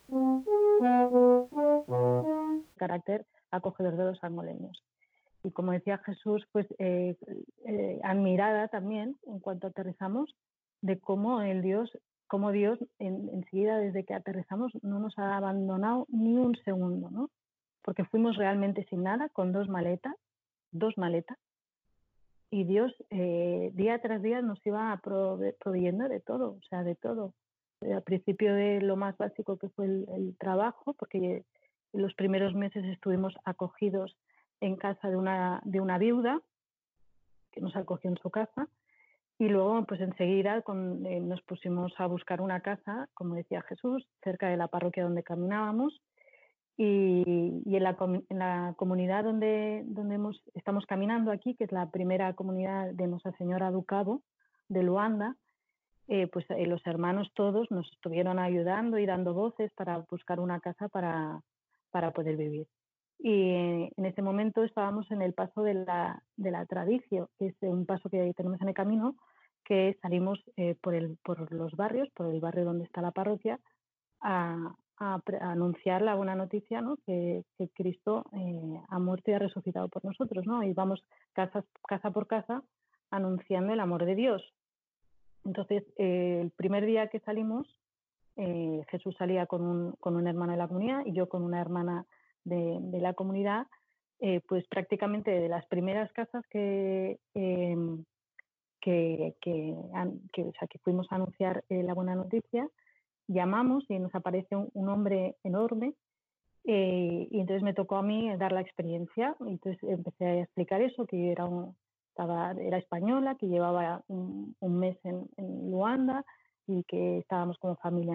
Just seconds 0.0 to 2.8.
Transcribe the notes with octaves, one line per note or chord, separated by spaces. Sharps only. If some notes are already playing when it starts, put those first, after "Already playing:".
C4
G#4
B3
B3
D4
B2
D#4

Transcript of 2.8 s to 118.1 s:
carácter acogedor de los angoleños. Y como decía Jesús, pues eh, eh, admirada también en cuanto aterrizamos de cómo el Dios, cómo Dios enseguida desde que aterrizamos no nos ha abandonado ni un segundo, ¿no? Porque fuimos realmente sin nada, con dos maletas, dos maletas, y Dios eh, día tras día nos iba proveyendo de todo, o sea, de todo. Eh, al principio de lo más básico que fue el, trabajo, porque los primeros meses estuvimos acogidos en casa de una, de una viuda que nos acogió en su casa y luego pues enseguida eh, nos pusimos a buscar una casa, como decía Jesús, cerca de la parroquia donde caminábamos y, en, la, comunidad donde, donde hemos, estamos caminando aquí, que es la primera comunidad de Nuestra Señora Ducabo de Luanda, eh, pues eh, los hermanos todos nos estuvieron ayudando y dando voces para buscar una casa para, para poder vivir. Y eh, en ese momento estábamos en el paso de la, de la tradición, que es un paso que tenemos en el camino, que salimos por, el, por los barrios, por el barrio donde está la parroquia, a, a, anunciar la buena noticia, ¿no? que, Cristo eh, ha muerto y ha resucitado por nosotros, ¿no? Y vamos casa, casa por casa anunciando el amor de Dios. Entonces, eh, el primer día que salimos, eh, Jesús salía con un, con un, hermano de la comunidad y yo con una hermana de, la comunidad, pues prácticamente de las primeras casas que, em, que, que, que fuimos a anunciar la buena noticia, llamamos y nos aparece un, hombre enorme eh, y entonces me tocó a mí dar la experiencia. Entonces empecé a explicar eso, que era, estaba, era española, que llevaba un, mes en, Luanda y que estábamos como familia